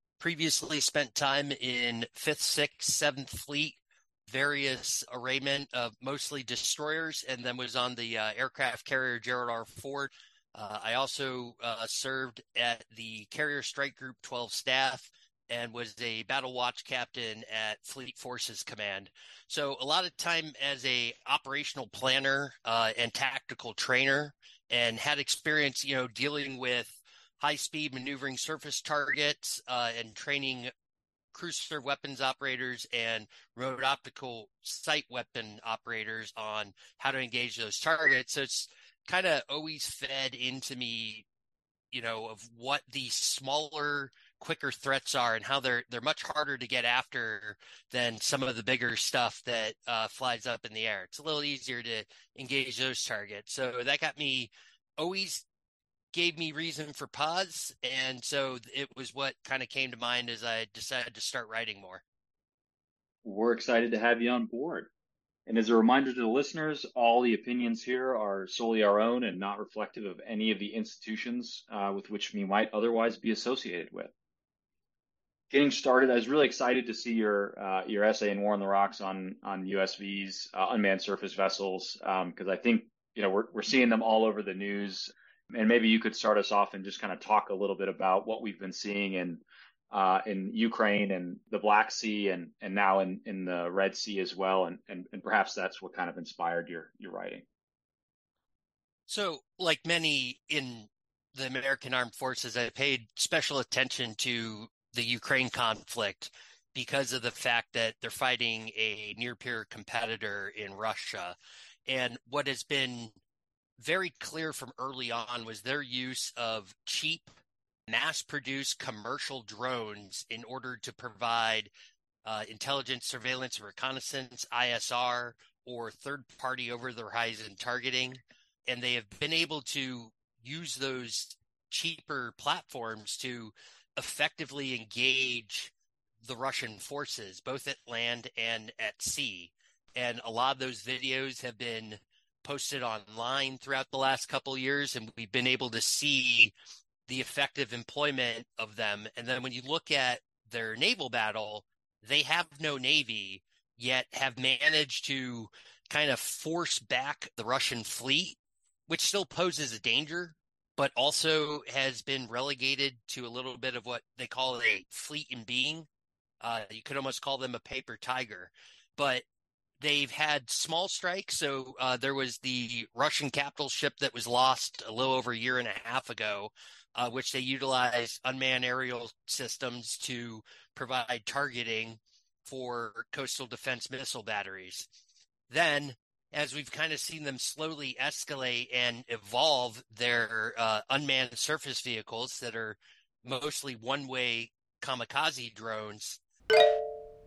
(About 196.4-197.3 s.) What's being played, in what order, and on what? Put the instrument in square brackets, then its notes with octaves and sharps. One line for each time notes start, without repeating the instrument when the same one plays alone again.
[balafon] A4
D#5
F5
D5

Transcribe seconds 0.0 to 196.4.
Previously spent time in Fifth, Sixth, Seventh Fleet, various arrayment of mostly destroyers, and then was on the uh, aircraft carrier Gerald R. Ford. Uh, I also uh, served at the Carrier Strike Group 12 staff and was a battle watch captain at Fleet Forces Command. So a lot of time as a operational planner uh, and tactical trainer, and had experience, you know, dealing with high speed maneuvering surface targets uh, and training cruiser weapons operators and remote optical sight weapon operators on how to engage those targets. So it's kind of always fed into me, you know, of what the smaller, quicker threats are and how they're they're much harder to get after than some of the bigger stuff that uh, flies up in the air. It's a little easier to engage those targets. So that got me always gave me reason for pause and so it was what kind of came to mind as i decided to start writing more we're excited to have you on board and as a reminder to the listeners all the opinions here are solely our own and not reflective of any of the institutions uh, with which we might otherwise be associated with getting started i was really excited to see your uh, your essay in war on the rocks on on usvs uh, unmanned surface vessels because um, i think you know we're, we're seeing them all over the news and maybe you could start us off and just kind of talk a little bit about what we've been seeing in uh, in Ukraine and the Black Sea and and now in in the Red Sea as well, and and and perhaps that's what kind of inspired your your writing. So, like many in the American Armed Forces, I paid special attention to the Ukraine conflict because of the fact that they're fighting a near peer competitor in Russia. And what has been very clear from early on was their use of cheap, mass produced commercial drones in order to provide uh, intelligence, surveillance, reconnaissance, ISR, or third party over the horizon targeting. And they have been able to use those cheaper platforms to effectively engage the Russian forces, both at land and at sea. And a lot of those videos have been posted online throughout the last couple years, and we've been able to see the effective employment of them. And then when you look at their naval battle, they have no navy yet have managed to kind of force back the Russian fleet, which still poses a danger, but also has been relegated to a little bit of what they call a fleet in being. Uh, you could almost call them a paper tiger, but They've had small strikes. So uh, there was the Russian capital ship that was lost a little over a year and a half ago, uh, which they utilized unmanned aerial systems to provide targeting for coastal defense missile batteries. Then, as we've kind of seen them slowly escalate and evolve their uh, unmanned surface vehicles that are mostly one way kamikaze drones,